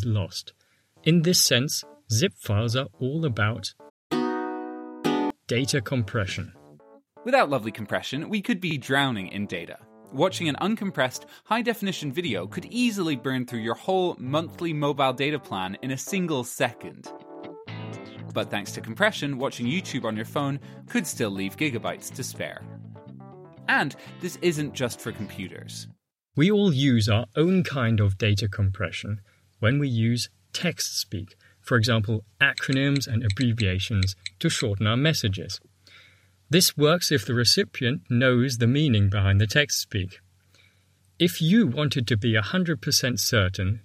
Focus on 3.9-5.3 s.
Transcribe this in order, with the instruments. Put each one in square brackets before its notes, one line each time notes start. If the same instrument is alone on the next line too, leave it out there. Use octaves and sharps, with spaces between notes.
[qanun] B3 D#4 F#4
G#3 B3 D4 F#4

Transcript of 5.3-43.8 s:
data compression. Without lovely compression, we could be drowning in data. Watching an uncompressed, high definition video could easily burn through your whole monthly mobile data plan in a single second. But thanks to compression, watching YouTube on your phone could still leave gigabytes to spare. And this isn't just for computers. We all use our own kind of data compression when we use text speak, for example, acronyms and abbreviations to shorten our messages. This works if the recipient knows the meaning behind the text speak. If you wanted to be 100% certain